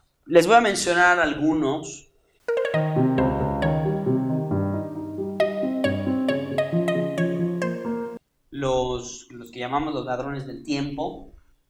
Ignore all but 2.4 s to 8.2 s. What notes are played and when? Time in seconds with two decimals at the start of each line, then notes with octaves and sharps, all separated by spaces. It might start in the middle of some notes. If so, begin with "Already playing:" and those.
2.48 A#4
2.57 C5
2.65 C#5
2.74 D#3 D#5
2.96 C3
3.18 C#2 C5
3.40 C#2
3.62 D#3 C#5
3.85 G3
4.06 C3
4.29 D#3
4.51 G2
4.73 D#4
4.96 D#4
5.18 G3
5.40 G3 D#5
5.63 C4
5.84 G2 C#5
6.06 C4
6.28 C#3 C#5
6.51 C#3
6.58 D#5
6.72 F3
6.88 D#5
6.95 C#3
7.18 F3 C#5
7.39 F3
7.62 A#3 C5
7.85 A#3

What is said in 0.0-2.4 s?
les voy a mencionar algunos,